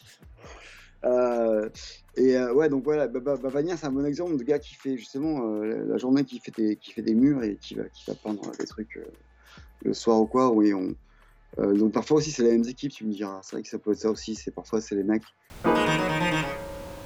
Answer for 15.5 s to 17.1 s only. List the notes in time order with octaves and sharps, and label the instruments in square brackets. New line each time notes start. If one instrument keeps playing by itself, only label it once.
[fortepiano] F3 A#3 D#4 G#4 B4
[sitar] G#3
D#3
F#3
D#3
F3
D#3
C#3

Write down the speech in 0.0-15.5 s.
Euh, et euh, ouais, donc voilà, bah, bah, bah, Vania, c'est un bon exemple de gars qui fait justement euh, la journée qui fait, des, qui fait des murs et qui va, qui va peindre des trucs le soir ou quoi. Oui, on, donc parfois aussi, c'est les mêmes équipes, tu me diras. C'est vrai que ça peut être ça aussi, c'est parfois c'est les mecs.